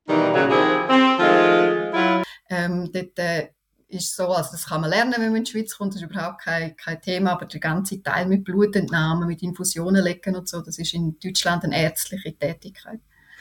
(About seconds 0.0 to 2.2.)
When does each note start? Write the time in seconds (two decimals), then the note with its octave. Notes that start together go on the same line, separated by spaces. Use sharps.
0.09 B2 D#3 E3 G3 D#4
0.34 A#2 C#3 F#3
0.50 D#3 F3 C4 E4 G4 G#4
0.90 C4
1.19 D#3 F3 G#3 A3 F4
1.93 F#3 E4 F4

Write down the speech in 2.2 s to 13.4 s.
ähm, dort äh, ist so, also das kann man lernen, wenn man in die Schweiz kommt, das ist überhaupt kein, kein Thema, aber der ganze Teil mit Blutentnahmen, mit Infusionen legen und so, das ist in Deutschland eine ärztliche Tätigkeit.